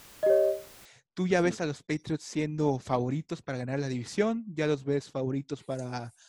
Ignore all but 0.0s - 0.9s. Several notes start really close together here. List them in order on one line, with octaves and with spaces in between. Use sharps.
D#5 G4 C#5